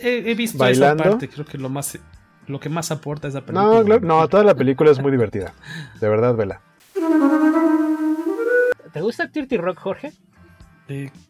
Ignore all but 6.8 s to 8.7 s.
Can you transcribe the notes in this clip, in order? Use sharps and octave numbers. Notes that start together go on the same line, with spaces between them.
G4
E4
D#4
C#4
D#4
D#4
E4
D#4
D#4
D#4
E4
G4
A#4
B4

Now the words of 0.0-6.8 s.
He, he visto bailando. esa parte, creo que lo más lo que más aporta esa película. No, no, toda la película es muy divertida. De verdad, vela.